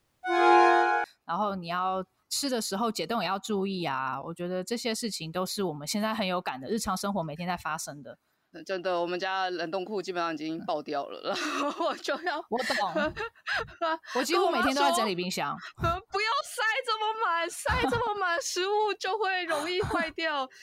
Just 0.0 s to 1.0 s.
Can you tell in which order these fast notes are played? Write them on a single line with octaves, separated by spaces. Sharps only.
F#5 F4 G#5 G#4 A#4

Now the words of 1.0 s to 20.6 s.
然后你要吃的时候解冻也要注意啊。我觉得这些事情都是我们现在很有感的日常生活每天在发生的。真的，我们家冷冻库基本上已经爆掉了，然后我就要我懂，我几乎每天都在整理冰箱，不要塞这么满，塞这么满，食物就会容易坏 掉。